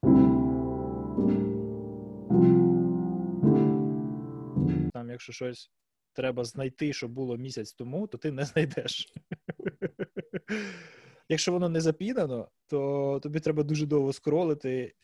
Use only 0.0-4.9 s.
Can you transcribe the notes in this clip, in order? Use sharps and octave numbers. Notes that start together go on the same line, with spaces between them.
D2 C3 G3 C4 E4
A2 G3 A#3 D4 G4
C2 C3 F3 C4 F4
D3 A3 E4 G4
E2 D3 F3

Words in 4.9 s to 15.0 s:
там, якщо щось треба знайти, що було місяць тому, то ти не знайдеш. Якщо воно не запінано, то тобі треба дуже довго скролити.